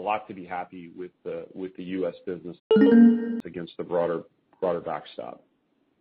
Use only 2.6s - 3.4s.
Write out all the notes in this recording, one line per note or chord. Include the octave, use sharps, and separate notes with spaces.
A4
G#3
C#4
A#4
A#3